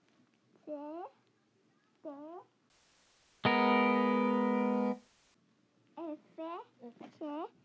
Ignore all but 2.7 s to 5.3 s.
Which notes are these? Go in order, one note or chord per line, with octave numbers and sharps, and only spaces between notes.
G#3 B3 A#4